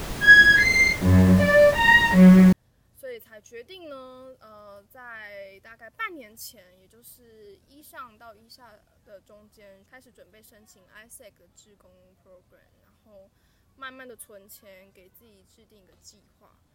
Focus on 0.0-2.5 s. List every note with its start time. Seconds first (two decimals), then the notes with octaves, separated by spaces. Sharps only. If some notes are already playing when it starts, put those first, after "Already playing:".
0.24 G#6
0.62 C7
1.02 F#2
1.42 D5
1.77 A#5
2.16 F#3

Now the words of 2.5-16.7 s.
所以才决定呢，呃，在大概半年前，也就是一上到一下的中间，开始准备申请 ISEC 的志工 program，然后 慢慢的存钱，给自己制定一个计划，